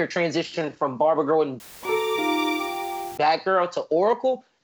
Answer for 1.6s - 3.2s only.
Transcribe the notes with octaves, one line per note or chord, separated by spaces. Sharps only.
F#4 A4 A#5 D6
D#4 F4 G4 F5
G5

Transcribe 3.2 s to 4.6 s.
Batgirl to Oracle,